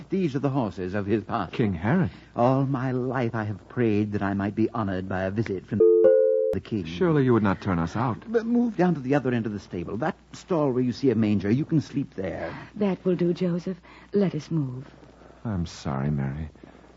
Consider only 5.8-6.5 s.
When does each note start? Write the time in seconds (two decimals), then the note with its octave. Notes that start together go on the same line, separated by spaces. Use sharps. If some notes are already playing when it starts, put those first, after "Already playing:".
Already playing: F4 A4
6.04 C5